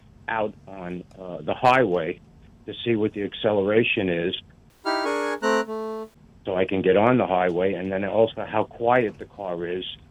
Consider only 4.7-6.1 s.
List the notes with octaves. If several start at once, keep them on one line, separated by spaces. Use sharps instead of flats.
D#4 E4 G4 F6
D4 G#4 A#4 G#5 C#6
A3 C4 A#5 F#6
A3